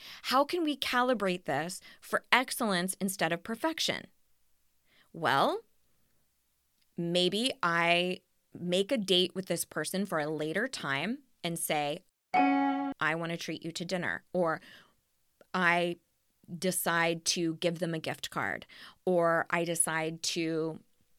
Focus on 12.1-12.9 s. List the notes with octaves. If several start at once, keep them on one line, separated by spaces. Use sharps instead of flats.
C#4 F#5 G#5